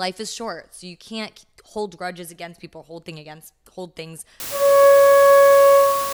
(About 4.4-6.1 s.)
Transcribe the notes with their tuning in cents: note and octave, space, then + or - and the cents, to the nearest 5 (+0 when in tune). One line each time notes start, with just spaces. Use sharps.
C#5 +10